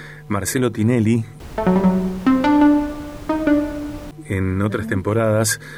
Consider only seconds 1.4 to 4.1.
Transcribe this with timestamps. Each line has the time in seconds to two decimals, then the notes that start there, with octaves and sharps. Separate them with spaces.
1.58 A3
1.67 F#3
1.76 G3
1.84 F#3
2.27 C4
2.44 D4
2.61 D4
3.29 D#4
3.47 D4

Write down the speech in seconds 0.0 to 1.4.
Marcelo Tinelli,